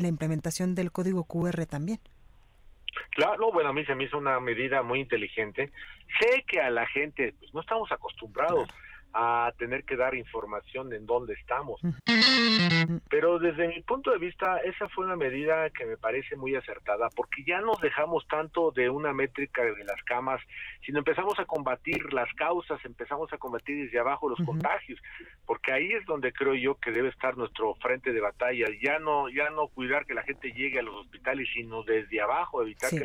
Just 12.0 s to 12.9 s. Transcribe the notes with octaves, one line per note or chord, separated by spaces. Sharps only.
A#3
A3
B3
C4
A#3
A3
F3
E3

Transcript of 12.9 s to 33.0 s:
Pero desde mi punto de vista, esa fue una medida que me parece muy acertada, porque ya nos dejamos tanto de una métrica de las camas, sino empezamos a combatir las causas, empezamos a combatir desde abajo los contagios, porque ahí es donde creo yo que debe estar nuestro frente de batalla, ya no ya no cuidar que la gente llegue a los hospitales, sino desde abajo evitar que